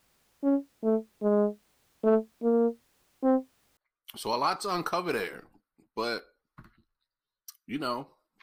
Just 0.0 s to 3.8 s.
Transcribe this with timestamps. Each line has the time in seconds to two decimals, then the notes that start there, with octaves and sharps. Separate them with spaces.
0.43 C#4
0.83 A3
1.22 G#3
2.03 A3
2.43 A#3
3.23 C4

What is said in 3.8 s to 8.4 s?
So a lot to uncover there, but you know,